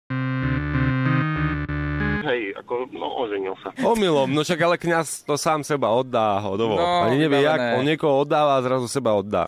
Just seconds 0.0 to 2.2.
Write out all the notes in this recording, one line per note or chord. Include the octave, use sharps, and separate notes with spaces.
C3
D2
C3
D#3
D2
D2
G#3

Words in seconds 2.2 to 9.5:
hej, ako, no oženil sa. Omylom, no však ale kňaz to sám seba oddá hodovo. No, ani nevie, jak, on niekoho oddáva a zrazu seba oddá.